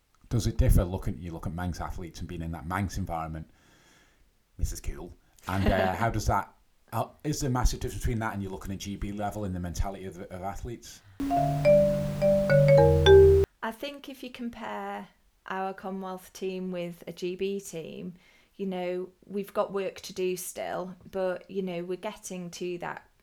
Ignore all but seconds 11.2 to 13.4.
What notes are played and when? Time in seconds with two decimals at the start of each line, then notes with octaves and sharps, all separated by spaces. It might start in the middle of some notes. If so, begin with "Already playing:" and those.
Already playing: C#4
11.31 F5
11.37 D3 E5
11.65 G3 D5
11.93 D3
12.21 G3 D5
12.50 D3 C#5
12.68 C#5
12.78 E2 A#4
13.06 E2 G4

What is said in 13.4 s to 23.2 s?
I think if you compare our Commonwealth team with a GB team, you know, we've got work to do still, but, you know, we're getting to that